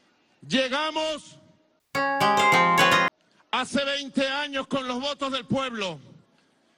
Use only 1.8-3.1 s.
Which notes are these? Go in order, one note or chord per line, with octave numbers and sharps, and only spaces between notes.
C#4
G#3 G4
C5 F5
F3 C4
C4 B4 C#5
F4 D#5